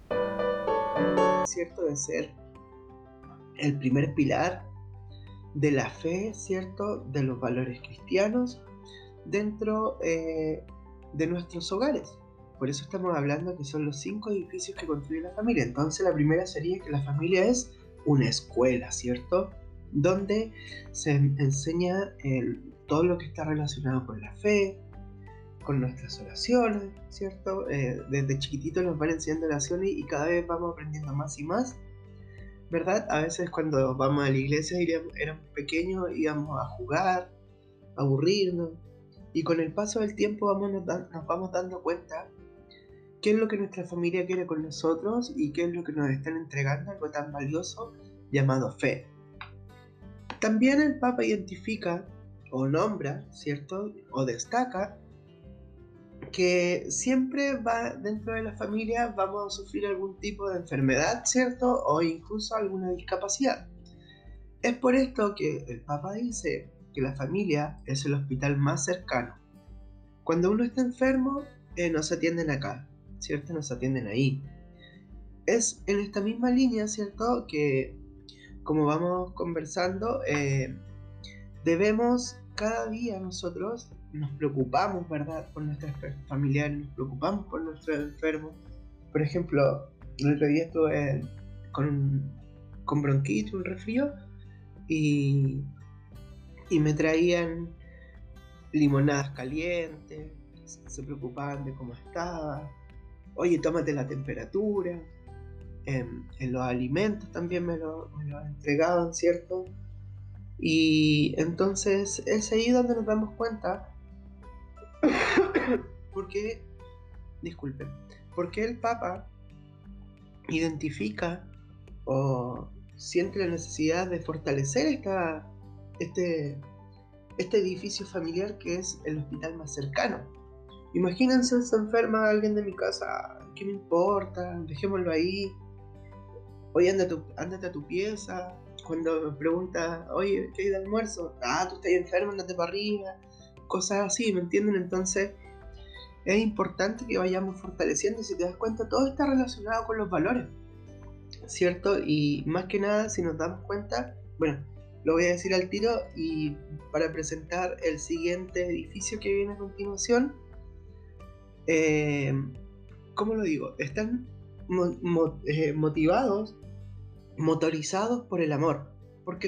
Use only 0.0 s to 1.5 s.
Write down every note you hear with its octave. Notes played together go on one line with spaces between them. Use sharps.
A2 G3 B4 D5
B4 D5
A4 C#5
D2 D3 F#3 B4 D5
A4 C#5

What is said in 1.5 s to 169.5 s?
¿cierto?, de ser el primer pilar de la fe, ¿cierto?, de los valores cristianos dentro eh, de nuestros hogares. Por eso estamos hablando que son los cinco edificios que construye la familia. Entonces la primera sería que la familia es una escuela, ¿cierto? Donde se enseña todo lo que está relacionado con la fe, con nuestras oraciones, ¿cierto? Eh, desde chiquitito nos van enseñando oraciones y cada vez vamos aprendiendo más y más, ¿verdad? A veces cuando vamos a la iglesia iríamos- éramos pequeños, íbamos a jugar, a aburrirnos, y con el paso del tiempo vamos, nos, da- nos vamos dando cuenta qué es lo que nuestra familia quiere con nosotros y qué es lo que nos están entregando, algo tan valioso llamado fe. También el Papa identifica o nombra, ¿cierto? O destaca que siempre va dentro de la familia vamos a sufrir algún tipo de enfermedad, ¿cierto? O incluso alguna discapacidad. Es por esto que el Papa dice que la familia es el hospital más cercano. Cuando uno está enfermo, eh, no se atienden acá, ¿cierto? Nos atienden ahí. Es en esta misma línea, ¿cierto? Que como vamos conversando, eh, debemos cada día nosotros nos preocupamos, ¿verdad? Por nuestros familiares, nos preocupamos por nuestros enfermos. Por ejemplo, el otro día estuve con, con bronquitis, un resfrío, y, y me traían limonadas calientes, se preocupaban de cómo estaba. Oye, tómate la temperatura. En, los alimentos también me lo, me lo entregaban, ¿cierto? Y entonces es ahí donde nos damos cuenta porque, disculpen, porque el Papa identifica o siente la necesidad de fortalecer esta, este, este edificio familiar que es el hospital más cercano. Imagínense, se enferma alguien de mi casa, ¿qué me importa? Dejémoslo ahí. Oye, ándate, a tu pieza. Cuando me pregunta, oye, ¿qué hay de almuerzo? Ah, tú estás enfermo, andate para arriba. Cosas así, ¿me entienden? Entonces, es importante que vayamos fortaleciendo. Y si te das cuenta, todo está relacionado con los valores. ¿Cierto? Y más que nada, si nos damos cuenta, bueno, lo voy a decir al tiro y para presentar el siguiente edificio que viene a continuación eh, ¿cómo lo digo? Están eh, motivados, motorizados por el amor. Porque